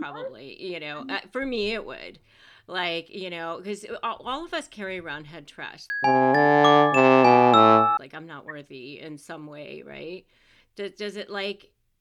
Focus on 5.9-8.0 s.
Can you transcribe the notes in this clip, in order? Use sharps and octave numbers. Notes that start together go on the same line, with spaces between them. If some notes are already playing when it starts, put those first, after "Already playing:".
Already playing: G#6
C3 G#5
D3 A6
D6
C3 E7
B2 G#5
A2 E6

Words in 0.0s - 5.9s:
probably you know uh, for me it would. Like you know because all, all, of us carry around head trash.